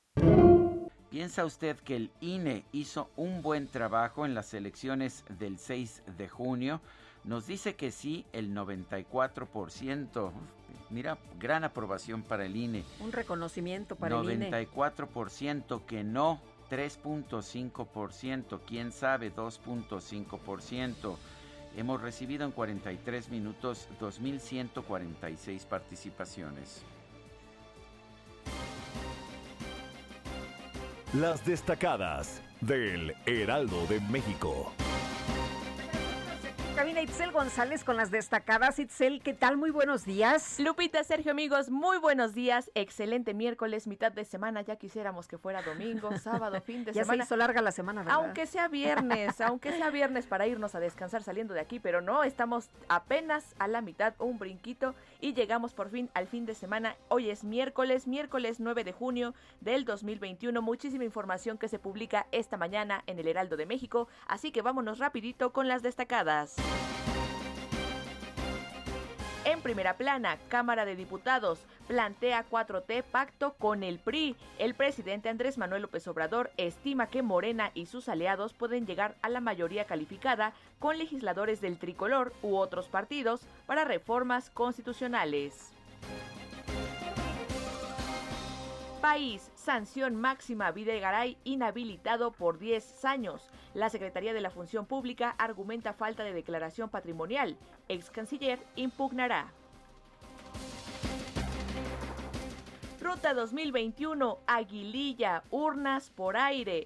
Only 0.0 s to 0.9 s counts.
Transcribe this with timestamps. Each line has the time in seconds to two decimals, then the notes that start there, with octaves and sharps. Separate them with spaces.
0.17 D3
0.22 E3
0.28 G#3
0.33 F#4
0.38 F4